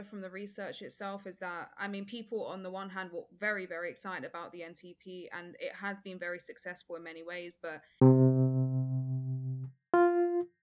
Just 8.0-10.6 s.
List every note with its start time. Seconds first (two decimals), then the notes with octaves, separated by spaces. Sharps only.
8.01 C3
9.94 F4